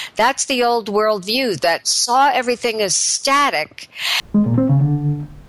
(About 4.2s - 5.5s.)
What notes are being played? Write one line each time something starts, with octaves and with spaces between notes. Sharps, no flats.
G#3
A#2
C4
C#3
D3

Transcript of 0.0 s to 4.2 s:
That's the old world view that saw everything as static